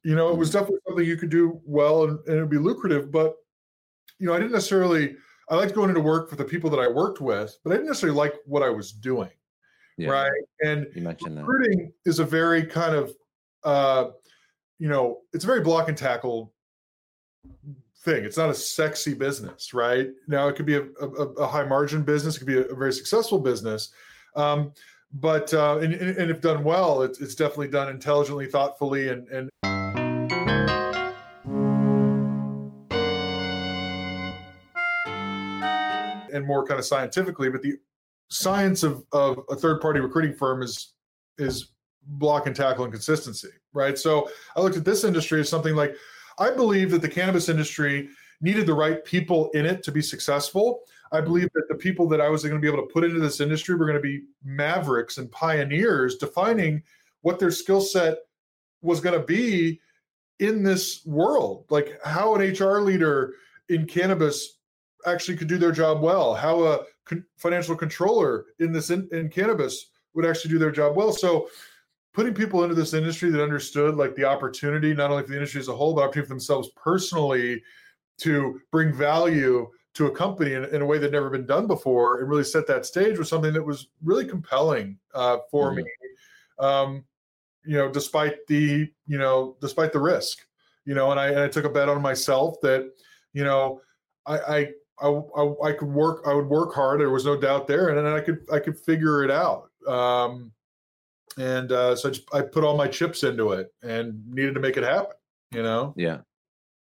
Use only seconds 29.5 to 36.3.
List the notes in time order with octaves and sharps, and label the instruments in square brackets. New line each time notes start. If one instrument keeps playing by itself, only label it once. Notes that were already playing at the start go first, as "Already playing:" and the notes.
[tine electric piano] G2 E5 C7
B2 D#4
F3 F#4 B5 C#7
C#2 G#2 A#3 C5 G6 G#6
F#4 C5 D#5
F#4 F5
[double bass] C#3 G#3
[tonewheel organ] F#2 C#4 C6 [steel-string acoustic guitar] D3 A#3 [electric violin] F#5
[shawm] F5
[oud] G2 D3 F4 [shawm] A4
[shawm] D#4 [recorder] F#5
[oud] G3 G#3 A4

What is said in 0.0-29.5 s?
You know, it was mm-hmm. definitely something you could do well and, and it'd be lucrative, but you know, I didn't necessarily. I liked going into work for the people that I worked with, but I didn't necessarily like what I was doing yeah. right? And you mentioned recruiting that. is a very kind of, uh, you know, it's a very block and tackle thing. It's not a sexy business, right? Now it could be a, a, a high margin business, it could be a, a very successful business, um, but uh, and, and if done well, it's, it's definitely done intelligently, thoughtfully, and and